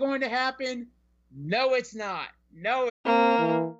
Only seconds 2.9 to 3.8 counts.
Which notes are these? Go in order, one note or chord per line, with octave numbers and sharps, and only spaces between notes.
A#3 C4
E3